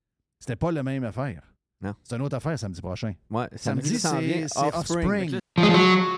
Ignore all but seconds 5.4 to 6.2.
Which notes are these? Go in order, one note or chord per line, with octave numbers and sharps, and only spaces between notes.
F3
G#3
F3
F#3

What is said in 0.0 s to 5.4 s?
C'était pas la même affaire. Non. C'est une autre affaire samedi prochain. Ouais, Samedi, s'en vient, c'est c'est Offspring.